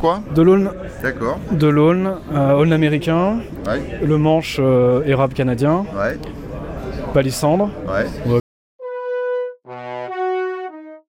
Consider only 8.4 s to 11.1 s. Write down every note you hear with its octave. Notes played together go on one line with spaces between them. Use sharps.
B4
B2
F#4
D#4